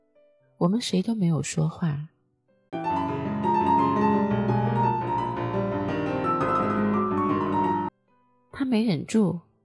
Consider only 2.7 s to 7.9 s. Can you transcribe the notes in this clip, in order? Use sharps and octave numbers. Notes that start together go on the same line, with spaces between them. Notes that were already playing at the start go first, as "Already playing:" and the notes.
E3 G5
A5
F#2
B5
C#3
G#3
F3 A#5
A5
F#2
A#5
C#3 C6
G#3
A5
G3
B1
B2 G#5
A#3
A#5
F3 A5
A#1
A#5
A#2 B5
A#1
G3
G2
D#3
C4
F3 E6
G#1 D#6
E6
D#6
G#2 E6
D#6
G#3
F#3 D6
G2
C#6
D#3 C6
B5
G2
A#5
F3 A#5